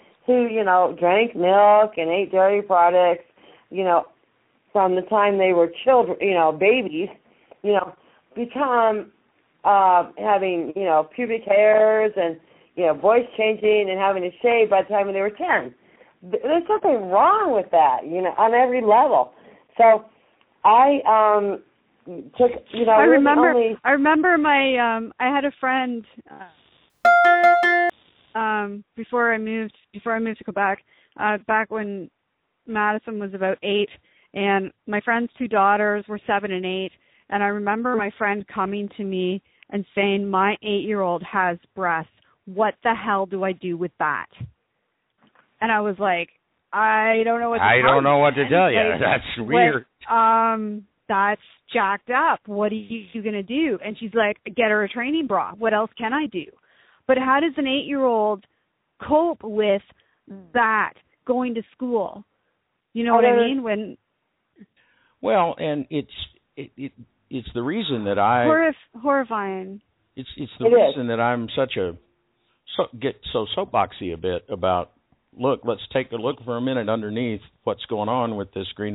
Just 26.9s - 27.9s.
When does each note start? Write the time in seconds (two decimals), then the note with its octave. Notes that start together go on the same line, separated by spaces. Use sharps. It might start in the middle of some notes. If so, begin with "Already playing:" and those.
27.05 F5
27.24 F4
27.44 F5
27.63 F4